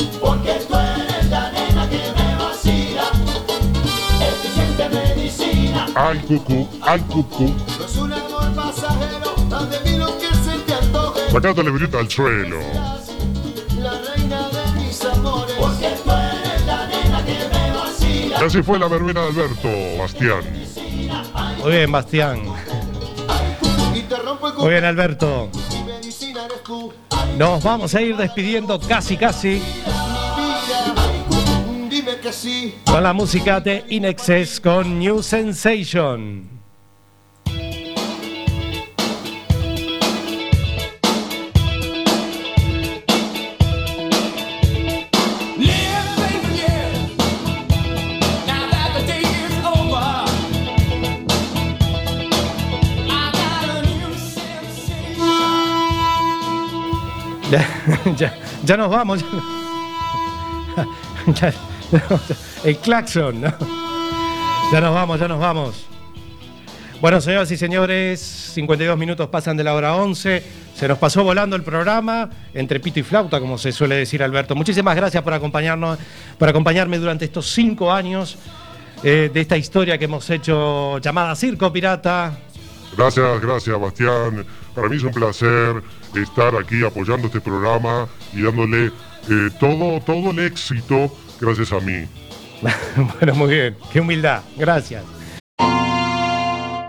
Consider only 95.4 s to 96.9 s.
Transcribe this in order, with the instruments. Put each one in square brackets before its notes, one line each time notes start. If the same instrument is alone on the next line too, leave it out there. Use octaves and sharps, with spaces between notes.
[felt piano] F2 B2 [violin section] F4 [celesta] A#5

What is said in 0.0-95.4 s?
Porque tú eres la nena que me vacila, eficiente medicina. Ay, cucú, ay, cucú. No es un amor pasajero, haz de mí lo que se te antoje. Brita al suelo. Vacila. Así fue la verbena de Alberto, Bastián. Muy bien, Bastián. Y Muy bien, Alberto. Nos vamos a ir despidiendo casi, casi con la música de In Excess con New Sensation. Ya, ya, ya nos vamos. El claxon, ¿no? Ya nos vamos, ya nos vamos. Bueno, señoras y señores, 52 minutos pasan de la hora 11. Se nos pasó volando el programa, entre pito y flauta, como se suele decir Alberto. Muchísimas gracias por acompañarnos, por acompañarme durante estos cinco años eh, de esta historia que hemos hecho llamada Circo Pirata. Gracias, gracias, Bastián. Para mí es un placer estar aquí apoyando este programa y dándole eh, todo, todo el éxito gracias a mí. bueno, muy bien, qué humildad, gracias.